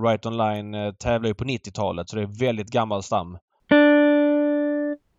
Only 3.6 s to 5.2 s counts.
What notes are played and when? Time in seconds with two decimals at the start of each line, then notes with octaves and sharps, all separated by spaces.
3.72 D4